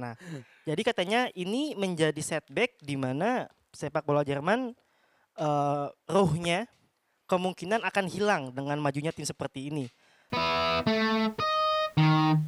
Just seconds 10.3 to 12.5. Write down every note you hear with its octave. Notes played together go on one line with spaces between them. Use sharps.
B3 E4
A3
D#5
D#3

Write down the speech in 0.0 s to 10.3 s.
Nah, jadi katanya ini menjadi setback di mana sepak bola Jerman eh ruhnya kemungkinan akan hilang dengan majunya tim seperti ini.